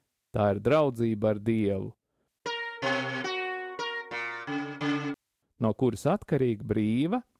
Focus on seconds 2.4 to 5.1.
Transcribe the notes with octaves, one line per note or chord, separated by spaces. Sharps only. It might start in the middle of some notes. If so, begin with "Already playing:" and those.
A#4
B2
F#4
A#4
A#2
C#3
C#3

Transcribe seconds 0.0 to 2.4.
Tā ir draudzība ar Dievu,